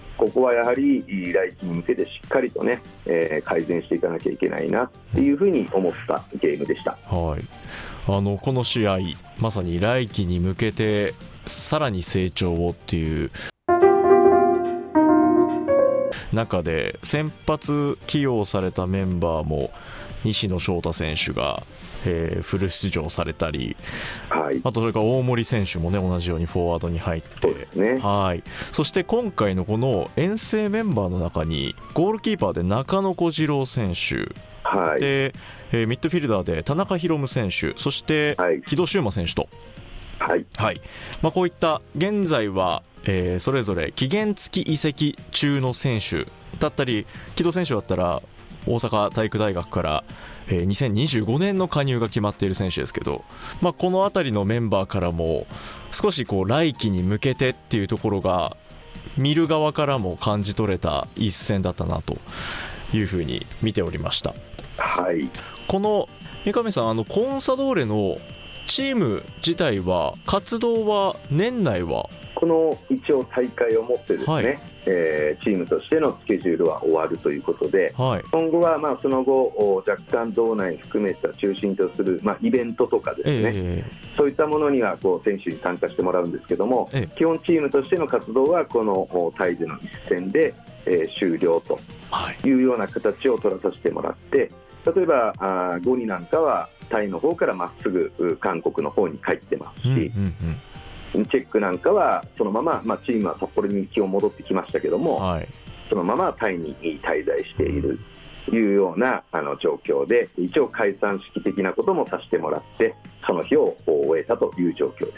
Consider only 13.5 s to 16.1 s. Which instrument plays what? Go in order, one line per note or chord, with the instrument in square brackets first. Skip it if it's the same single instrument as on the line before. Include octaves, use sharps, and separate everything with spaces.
[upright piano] F4
G4
F4
G4
G4
F4
D#4
F4
F4
F4
C#5
C5